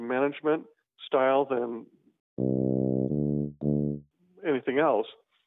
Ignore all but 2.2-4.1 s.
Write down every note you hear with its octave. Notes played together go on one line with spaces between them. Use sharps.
C2
D2
D2